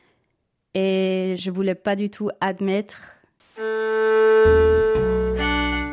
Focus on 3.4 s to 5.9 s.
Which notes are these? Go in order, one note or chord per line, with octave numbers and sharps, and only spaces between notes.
A3
D#1 A#1
B1
D4 F#5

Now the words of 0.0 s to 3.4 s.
et je voulais pas du tout admettre